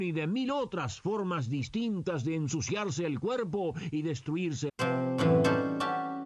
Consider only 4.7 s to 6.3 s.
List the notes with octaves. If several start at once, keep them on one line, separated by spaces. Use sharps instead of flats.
C3 F3 C4 C5
F#2 A2 C3 E3
G3 C#4 D#4 G4 A4 C5
C#4 F#4 G4 E5 A5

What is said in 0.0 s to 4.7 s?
y de mil otras formas distintas de ensuciarse el cuerpo y destruirse